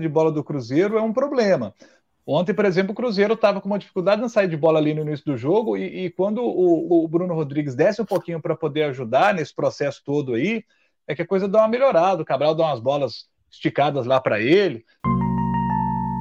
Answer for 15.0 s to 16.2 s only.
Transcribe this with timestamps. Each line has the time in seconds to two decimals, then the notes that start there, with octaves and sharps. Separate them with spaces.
15.04 C2 C3 F#3 A#3 C6
15.21 A#5
15.38 A#5
15.54 A#5
15.70 A5